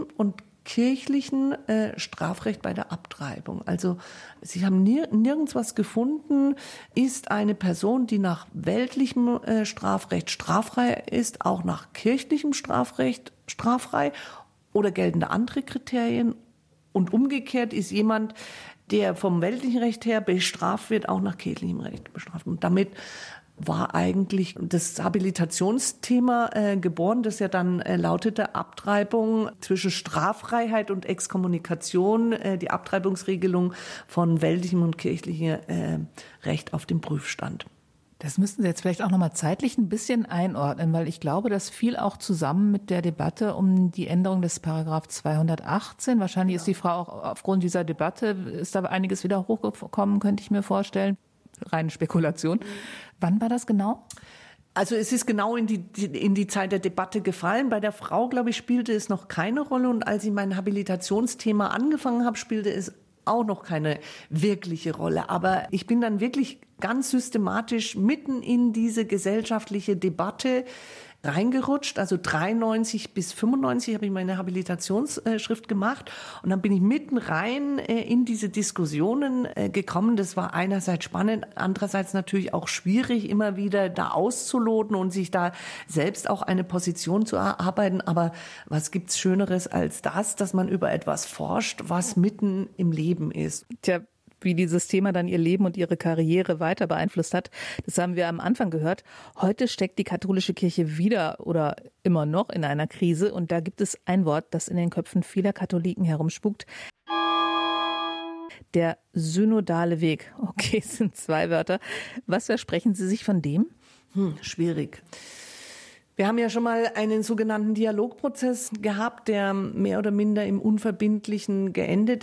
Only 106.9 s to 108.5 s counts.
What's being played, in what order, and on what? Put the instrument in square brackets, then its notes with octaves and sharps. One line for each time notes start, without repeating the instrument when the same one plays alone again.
[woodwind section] B2 C6 D6 [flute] E4 [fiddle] G#5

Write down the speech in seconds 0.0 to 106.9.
und kirchlichen äh, Strafrecht bei der Abtreibung. Also sie haben nir nirgends was gefunden, ist eine Person, die nach weltlichem äh, Strafrecht straffrei ist, auch nach kirchlichem Strafrecht straffrei oder gelten da andere Kriterien und umgekehrt ist jemand, der vom weltlichen Recht her bestraft wird, auch nach kirchlichem Recht bestraft. Und damit war eigentlich das Habilitationsthema äh, geboren, das ja dann äh, lautete Abtreibung zwischen Straffreiheit und Exkommunikation, äh, die Abtreibungsregelung von weltlichem und kirchlichem äh, Recht auf dem Prüfstand. Das müssten Sie jetzt vielleicht auch nochmal zeitlich ein bisschen einordnen, weil ich glaube, das fiel auch zusammen mit der Debatte um die Änderung des Paragraph 218. Wahrscheinlich ja. ist die Frau auch aufgrund dieser Debatte, ist da einiges wieder hochgekommen, könnte ich mir vorstellen. Reine Spekulation. Wann war das genau? Also es ist genau in die, in die Zeit der Debatte gefallen. Bei der Frau, glaube ich, spielte es noch keine Rolle. Und als ich mein Habilitationsthema angefangen habe, spielte es auch noch keine wirkliche Rolle. Aber ich bin dann wirklich ganz systematisch mitten in diese gesellschaftliche Debatte reingerutscht. Also 93 bis 95 habe ich meine Habilitationsschrift gemacht und dann bin ich mitten rein äh, in diese Diskussionen äh, gekommen. Das war einerseits spannend, andererseits natürlich auch schwierig, immer wieder da auszuloten und sich da selbst auch eine Position zu erarbeiten. Aber was gibt's Schöneres als das, dass man über etwas forscht, was mitten im Leben ist? Tja, wie dieses Thema dann ihr Leben und ihre Karriere weiter beeinflusst hat. Das haben wir am Anfang gehört. Heute steckt die katholische Kirche wieder oder immer noch in einer Krise und da gibt es ein Wort, das in den Köpfen vieler Katholiken herumspukt,